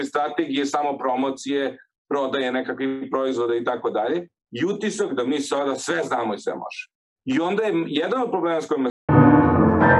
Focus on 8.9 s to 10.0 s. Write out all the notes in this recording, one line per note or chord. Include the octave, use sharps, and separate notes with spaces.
D#2 B2 D3
D4
F2
D#2 A2
F1 B5 G6 A6